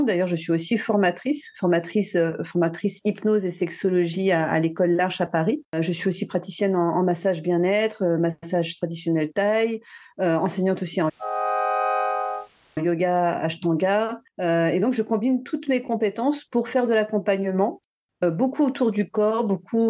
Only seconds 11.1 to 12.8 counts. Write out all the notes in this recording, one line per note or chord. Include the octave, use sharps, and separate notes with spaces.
G#4 C5 D#5 F#5 G5 D#6